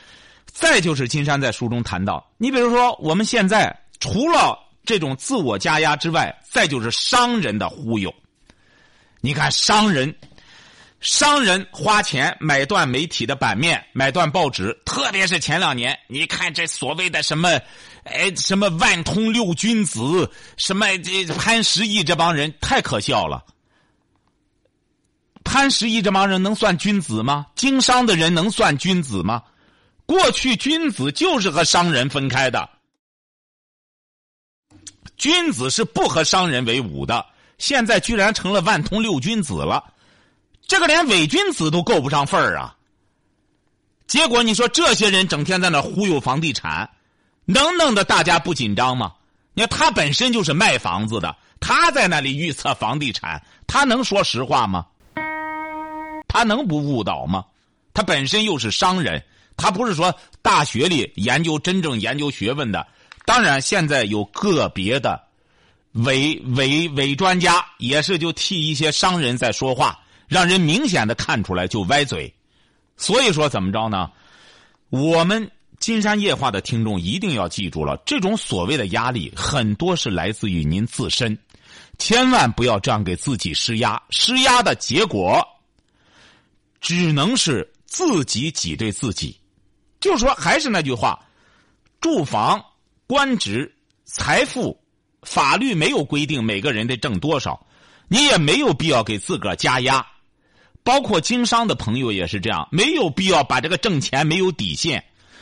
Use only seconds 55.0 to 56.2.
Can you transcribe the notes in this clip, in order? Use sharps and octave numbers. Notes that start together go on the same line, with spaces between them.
D#4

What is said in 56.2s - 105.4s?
他能不误导吗？他本身又是商人，他不是说大学里研究真正研究学问的。当然，现在有个别的伪伪伪专家，也是就替一些商人在说话，让人明显的看出来就歪嘴。所以说，怎么着呢？我们金山夜话的听众一定要记住了，这种所谓的压力，很多是来自于您自身，千万不要这样给自己施压，施压的结果。只能是自己挤兑自己，就是说，还是那句话，住房、官职、财富，法律没有规定每个人得挣多少，你也没有必要给自个儿加压。包括经商的朋友也是这样，没有必要把这个挣钱没有底线。